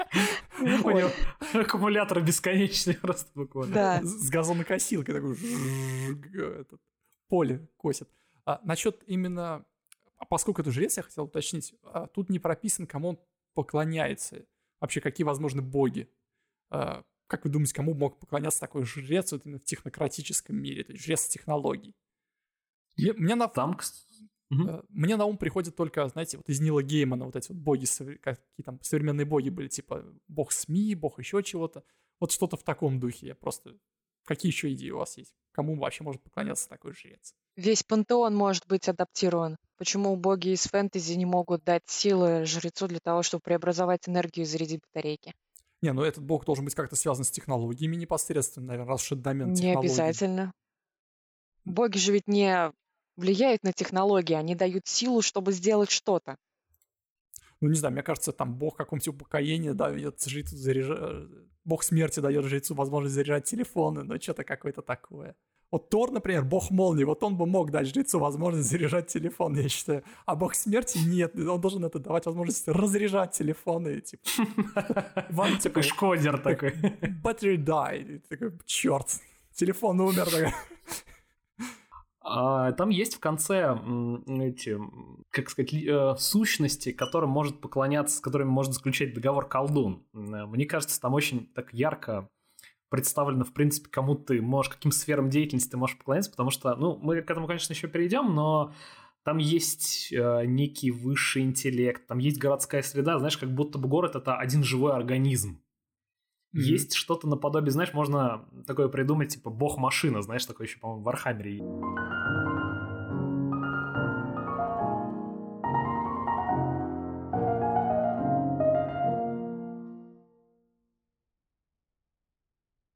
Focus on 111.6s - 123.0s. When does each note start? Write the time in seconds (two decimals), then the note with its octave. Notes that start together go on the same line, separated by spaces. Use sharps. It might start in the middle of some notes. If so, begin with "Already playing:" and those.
Already playing: F#2 F3 A#3 D#4
111.83 C6
111.97 F#6
112.11 F6
112.25 G#1 F#2 D#3 F6
112.36 F6
112.46 C6
112.57 F6
113.10 C#2 C#3 F#3 C#4
113.52 D#6
113.63 F6
113.73 F6
113.95 A#1 A#2 F3 C4 F6
114.37 D#6
114.47 C#6
114.58 F5
114.69 F5
114.79 A#2 F3 G#3 D#4 G#5
115.64 F2 C3 D#3 A#3 A#5
115.74 A#5
115.85 C6
115.95 C6
116.06 C#6
116.16 C6
116.27 A#5
116.38 F#5
116.49 F2 C3 F3 C4 D#4 F#5
117.33 A#1 A#2 F3 A#3 F#5
117.47 F5
117.61 G#5
117.76 F#5
117.90 D#5
118.04 F5
118.18 F#2 C#3 F#3 C4 D#4 F5
118.60 D#5
118.75 F5
118.89 F5
119.04 F3 A#3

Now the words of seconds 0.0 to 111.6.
Аккумулятор бесконечный просто буквально. Да. С газонокосилкой такой поле косит. А насчет именно... А поскольку это жрец, я хотел уточнить, а тут не прописан, кому он поклоняется. Вообще, какие возможны боги. Как вы думаете, кому мог поклоняться такой жрец вот именно в технократическом мире, то есть жрец технологий? Мне, мне на... Там, Угу. Мне на ум приходит только, знаете, вот из Нила Геймана вот эти вот боги, какие там современные боги были, типа бог СМИ, бог еще чего-то. Вот что-то в таком духе. Я просто... Какие еще идеи у вас есть? Кому вообще может поклоняться такой жрец? Весь пантеон может быть адаптирован. Почему боги из фэнтези не могут дать силы жрецу для того, чтобы преобразовать энергию и зарядить батарейки? Не, ну этот бог должен быть как-то связан с технологиями непосредственно, наверное, раз уж это домен Не технологий. обязательно. Боги же ведь не влияют на технологии, они дают силу, чтобы сделать что-то. Ну, не знаю, мне кажется, там бог каком-нибудь упокоения дает жрецу заряжать... Бог смерти дает жрецу возможность заряжать телефоны, но что-то какое-то такое. Вот Тор, например, бог молнии, вот он бы мог дать жрецу возможность заряжать телефон, я считаю. А бог смерти нет, он должен это давать возможность разряжать телефоны, типа. Вам типа шкодер такой. Battery died. Такой, черт, телефон умер. А, там есть в конце эти, как сказать, э, сущности, которым может поклоняться, с которыми может заключать договор колдун. Мне кажется, там очень так ярко представлено, в принципе, кому ты можешь, каким сферам деятельности ты можешь поклоняться, потому что, ну, мы к этому, конечно, еще перейдем, но там есть э, некий высший интеллект, там есть городская среда, знаешь, как будто бы город это один живой организм. Mm-hmm. Есть что-то наподобие, знаешь, можно такое придумать, типа бог-машина, знаешь, такое еще, по-моему, в Вархаммере